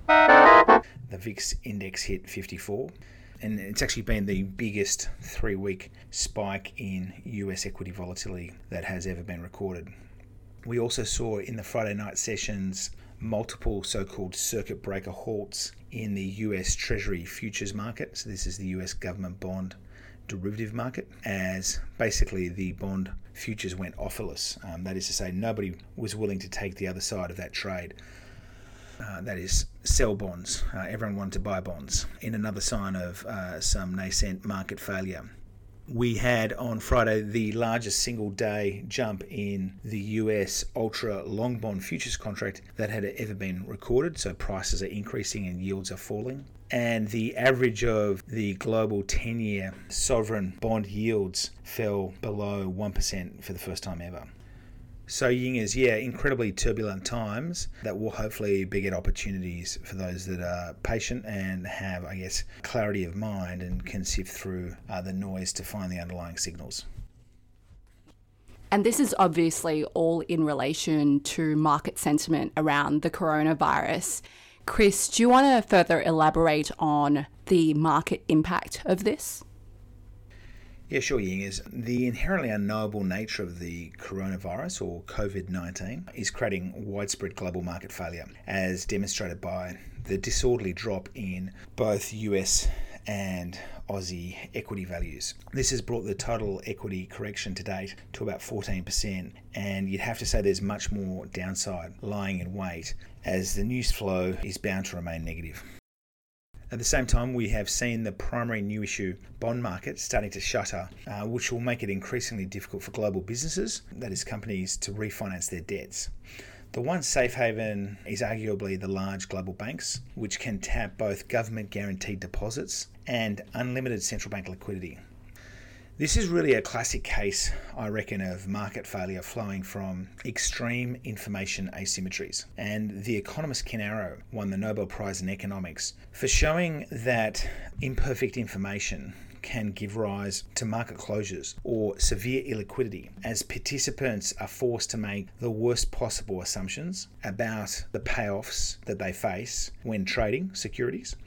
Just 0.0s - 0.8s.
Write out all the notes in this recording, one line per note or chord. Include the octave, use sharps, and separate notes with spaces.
D#4 E5 F#5 D#6
C4 D4 D#4 A4 D5 F#5
E4 F4 G#4 A#4 B4 D#5
A3 A#3 C4 E4 F#4 A4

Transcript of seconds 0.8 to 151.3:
The VIX index hit 54 and it's actually been the biggest three week spike in US equity volatility that has ever been recorded. We also saw in the Friday night sessions multiple so called circuit breaker halts in the US Treasury futures market. So, this is the US government bond derivative market, as basically the bond futures went offerless. Um, that is to say, nobody was willing to take the other side of that trade. Uh, that is, sell bonds. Uh, everyone wanted to buy bonds in another sign of uh, some nascent market failure we had on Friday the largest single day jump in the US ultra long bond futures contract that had ever been recorded. So prices are increasing and yields are falling. And the average of the global 10 year sovereign bond yields fell below 1% for the first time ever. So Ying is, yeah, incredibly turbulent times that will hopefully beget opportunities for those that are patient and have, I guess, clarity of mind and can sift through uh, the noise to find the underlying signals. And this is obviously all in relation to market sentiment around the coronavirus. Chris, do you want to further elaborate on the market impact of this? Yeah, sure, Ying. Is the inherently unknowable nature of the coronavirus or COVID 19 is creating widespread global market failure, as demonstrated by the disorderly drop in both US and Aussie equity values. This has brought the total equity correction to date to about 14%, and you'd have to say there's much more downside lying in wait, as the news flow is bound to remain negative. At the same time, we have seen the primary new issue bond market starting to shutter, uh, which will make it increasingly difficult for global businesses, that is, companies, to refinance their debts. The one safe haven is arguably the large global banks, which can tap both government guaranteed deposits and unlimited central bank liquidity. This is really a classic case, I reckon, of market failure flowing from extreme information asymmetries. And the economist Ken Arrow won the Nobel Prize in Economics for showing that imperfect information can give rise to market closures or severe illiquidity as participants are forced to make the worst possible assumptions about the payoffs that they face when trading securities,